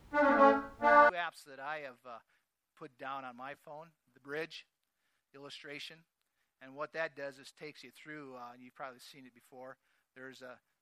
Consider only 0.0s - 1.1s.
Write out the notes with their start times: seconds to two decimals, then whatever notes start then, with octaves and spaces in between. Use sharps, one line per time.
0.13 D4
0.21 C#4
0.28 A#3 D4
0.36 A3 C#4
0.81 A#3 D4